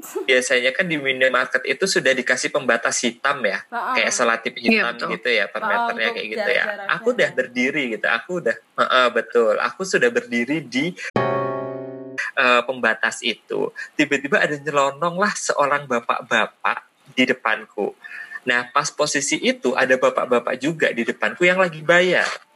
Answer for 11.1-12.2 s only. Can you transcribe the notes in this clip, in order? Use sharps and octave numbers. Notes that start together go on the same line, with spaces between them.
C3 C#4 F#4 D#5